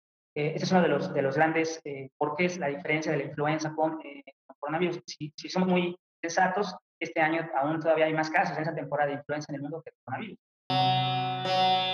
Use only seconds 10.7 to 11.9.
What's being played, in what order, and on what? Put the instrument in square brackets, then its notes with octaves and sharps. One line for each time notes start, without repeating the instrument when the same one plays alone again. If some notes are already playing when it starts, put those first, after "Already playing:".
Already playing: [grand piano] C3 [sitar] F#3
[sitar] F#3